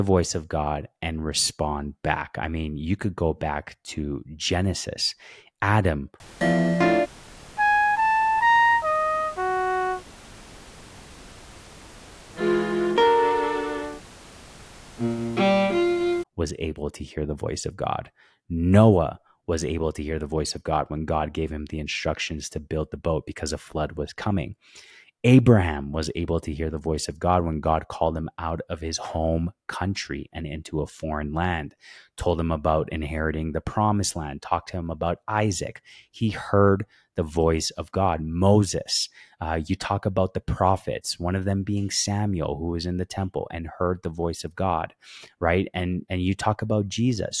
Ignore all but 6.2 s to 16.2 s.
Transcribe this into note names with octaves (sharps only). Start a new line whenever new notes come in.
E2 F3 D5 E5 F5
A2 D4 F4
G#5
A5
A#5
D#5
F#4
E3 G#3 F4
D4 F#4 A4 A#4
A#2
G3
F4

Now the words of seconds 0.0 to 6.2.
voice of God and respond back. I mean, you could go back to Genesis. Adam